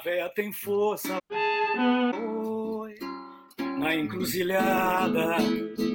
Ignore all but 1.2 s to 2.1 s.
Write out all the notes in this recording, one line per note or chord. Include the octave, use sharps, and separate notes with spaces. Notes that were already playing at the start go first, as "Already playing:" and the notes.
G#4 A5
B3